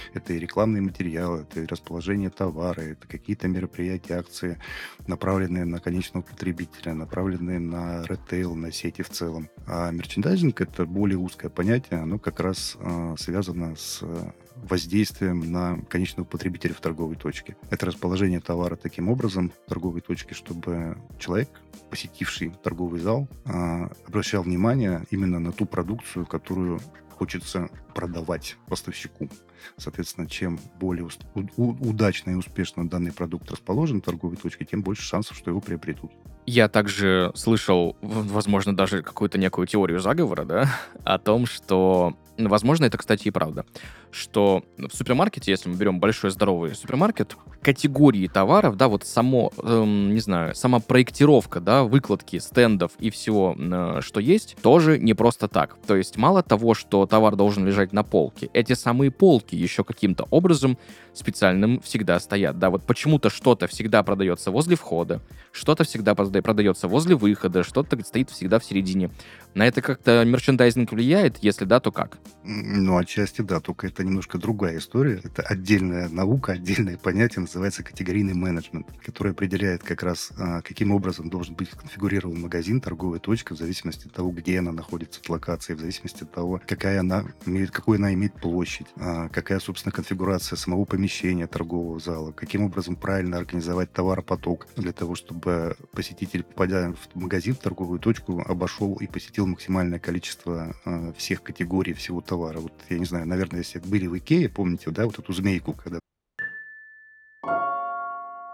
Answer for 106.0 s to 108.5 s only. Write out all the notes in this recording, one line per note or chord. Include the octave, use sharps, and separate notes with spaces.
A6
F5 C#6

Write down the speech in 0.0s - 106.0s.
Это и рекламные материалы, это и расположение товара, это какие-то мероприятия, акции, направленные на конечного потребителя, направленные на ритейл, на сети в целом. А мерчендайзинг— это более узкое понятие, оно как раз э, связано с воздействием на конечного потребителя в торговой точке. Это расположение товара таким образом в торговой точке, чтобы человек, посетивший торговый зал, а, обращал внимание именно на ту продукцию, которую хочется продавать поставщику. Соответственно, чем более удачно и успешно данный продукт расположен в торговой точке, тем больше шансов, что его приобретут. Я также слышал, возможно, даже какую-то некую теорию заговора, да, о том, что возможно, это, кстати, и правда, что в супермаркете, если мы берем большой здоровый супермаркет, категории товаров, да, вот само, эм, не знаю, сама проектировка, да, выкладки стендов и всего, э, что есть, тоже не просто так. То есть мало того, что товар должен лежать на полке, эти самые полки еще каким-то образом специальным всегда стоят. Да, вот почему-то что-то всегда продается возле входа, что-то всегда продается возле выхода, что-то стоит всегда в середине. На это как-то мерчендайзинг влияет? Если да, то как? Ну, отчасти да, только это немножко другая история. Это отдельная наука, отдельное понятие, называется категорийный менеджмент, который определяет как раз, а, каким образом должен быть конфигурирован магазин, торговая точка, в зависимости от того, где она находится от локации, в зависимости от того, какая она имеет, какую она имеет площадь, а, какая, собственно, конфигурация самого помещения торгового зала, каким образом правильно организовать товаропоток для того, чтобы посетитель, попадая в магазин, в торговую точку, обошел и посетил максимальное количество а, всех категорий всего товара. Вот, я не знаю, наверное, если были в Икее, помните, да, вот эту змейку, когда